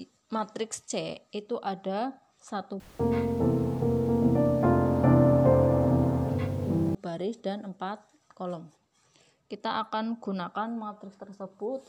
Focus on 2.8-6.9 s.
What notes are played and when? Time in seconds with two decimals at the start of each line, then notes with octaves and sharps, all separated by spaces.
2.99 F1 A#3 A#4
3.40 E2 C3 A4
3.82 F1 A#3 A#4
4.09 A#3 A#4
4.22 E2 C3
4.35 D4 D5
4.63 F1 F4 F5
5.03 E2 C3 D4 D5
5.45 F1 C4 C5
5.85 E2 C3
6.27 G1
6.67 E3 G3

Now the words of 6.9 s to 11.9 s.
baris dan empat kolom kita akan gunakan matriks tersebut